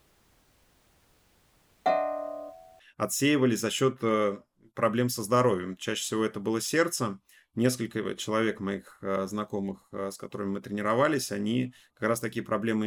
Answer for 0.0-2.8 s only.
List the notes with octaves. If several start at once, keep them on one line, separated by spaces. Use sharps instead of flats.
D4 C5 D#5 E5 F#5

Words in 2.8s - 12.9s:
отсеивались за счет э, проблем со здоровьем. Чаще всего это было сердце, несколько человек моих э, знакомых, э, с которыми мы тренировались, они как раз такие проблемы